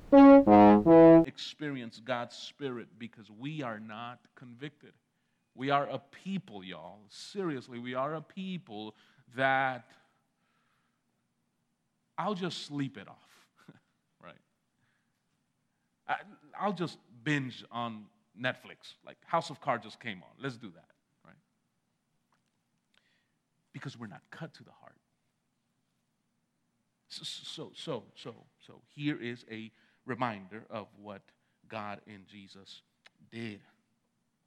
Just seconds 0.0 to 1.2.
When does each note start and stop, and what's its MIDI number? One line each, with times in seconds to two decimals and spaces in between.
0.13 0.36 61
0.47 0.74 44
0.87 1.16 52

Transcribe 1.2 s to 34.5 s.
experience God's Spirit because we are not convicted. We are a people, y'all. Seriously, we are a people that I'll just sleep it off. I, will just binge on Netflix. Like House of Cards just came on. Let's do that, right? Because we're not cut to the heart. So, so, so, so, here is a reminder of what God in Jesus did.